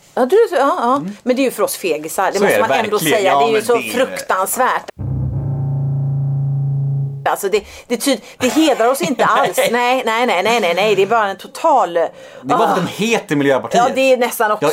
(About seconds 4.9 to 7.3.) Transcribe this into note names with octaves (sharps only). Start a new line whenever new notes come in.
C#2 G2 C3
A2 C#3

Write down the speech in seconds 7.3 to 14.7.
Alltså, det, det, tyd, det hedrar oss inte alls. nej, nej, nej, nej, nej, nej. Det är bara en total... Det är bara för att de heter Miljöpartiet. Ja, det är nästan också.